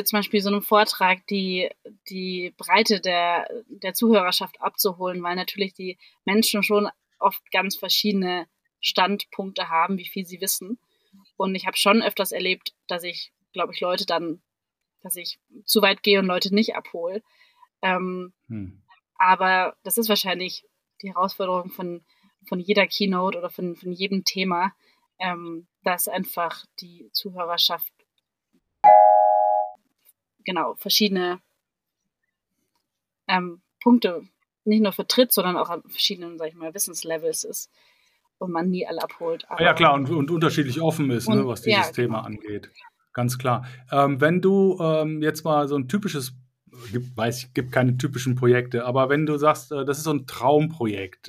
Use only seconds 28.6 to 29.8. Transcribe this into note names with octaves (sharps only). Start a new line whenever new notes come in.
D#5 F#5 G#5